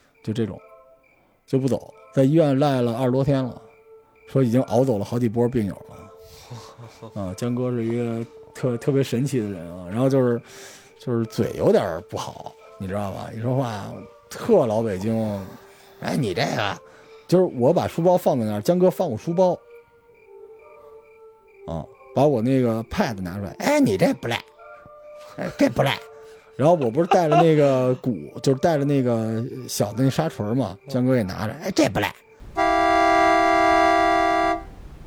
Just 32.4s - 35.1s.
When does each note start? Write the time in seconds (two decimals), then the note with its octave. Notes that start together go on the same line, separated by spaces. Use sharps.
32.57 E4 G4 F5